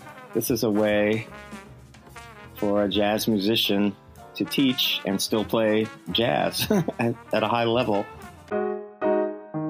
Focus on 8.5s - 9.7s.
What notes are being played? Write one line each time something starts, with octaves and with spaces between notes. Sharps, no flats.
G#3 F#4 D#5
G#3 D#4 F#4 D#5
D#3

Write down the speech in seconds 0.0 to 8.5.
this is a way for a jazz musician to teach and still play jazz at, at, a high level.